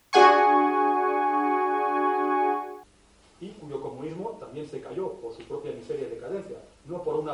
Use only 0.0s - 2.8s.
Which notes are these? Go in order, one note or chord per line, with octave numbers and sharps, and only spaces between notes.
D4 F#4 G#4 F#5 G#5 C#6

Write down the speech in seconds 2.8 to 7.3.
y cuyo comunismo también se cayó por su propia miseria y decadencia, no por una